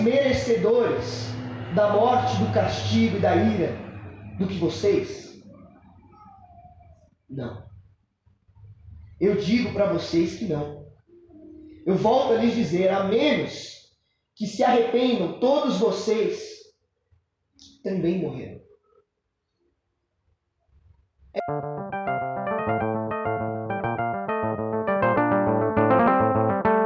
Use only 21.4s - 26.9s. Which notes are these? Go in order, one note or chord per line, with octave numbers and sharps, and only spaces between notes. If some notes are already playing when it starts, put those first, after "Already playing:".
Already playing: F5
D3
D3
G3
G3 G5
C3 F5
C3
G3
A3 D5
D#5
A2 F5
A2 G5
A3
A3 D#5
A2 F5
A2
A3
G3 G5
A#2 G5
A#2 F5
G3
A3 D#5
A2
A2
A3
G3 D5
A#2 C5
A#2 D4
G3
A2
A3
A2 D4
F3 C4
A#3
G3 C4
A2
A2
G3
G3 A3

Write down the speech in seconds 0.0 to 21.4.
merecedores da morte, do castigo e da ira do que vocês? Não. Eu digo para vocês que não. Eu volto a lhes dizer, a menos que se arrependam todos vocês, também morreram. É